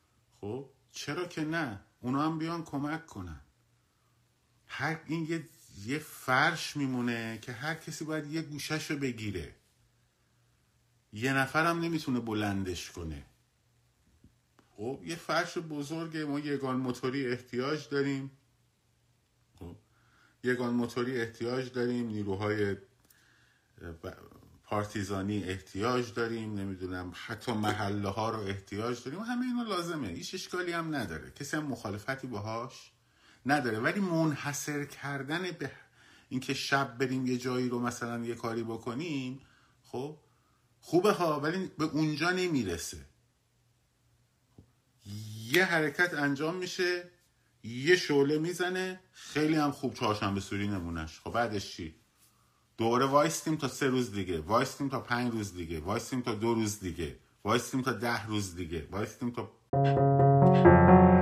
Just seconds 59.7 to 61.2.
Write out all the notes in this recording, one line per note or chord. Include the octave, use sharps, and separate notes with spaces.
C#3
C#3
C#3
F#3
F2
F#3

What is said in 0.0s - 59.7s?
خب؟ چرا که نه؟ اونا هم بیان کمک کنن. هر این یه, یه فرش میمونه که هر کسی باید یه گوشش رو بگیره. یه نفرم نمی‌تونه بلندش کنه. خب؟ یه فرش بزرگه. ما یگان موتوری احتیاج داریم. خب؟ یگان موتوری احتیاج داریم. نیروهای پارتیزانی احتیاج داریم نمی‌دونم حتی محله ها رو احتیاج داریم. همه اینا لازمه. هیچ اشکالی هم نداره. کسی هم مخالفتی باهاش نداره. ولی منحصر کردن به اینکه شب بریم یه جایی رو مثلا یه کاری بکنیم خب خوبه ها ولی به اونجا نمی‌رسه. یه حرکت انجام میشه یه شعله می‌زنه خیلی هم خوب چهارشنبه سوری نمونش خب بعدش چی؟ دوباره وایستیم تا سه روز دیگه وایستیم تا پنج روز دیگه وایستیم تا دو روز دیگه وایستیم تا ده روز دیگه وایستیم تا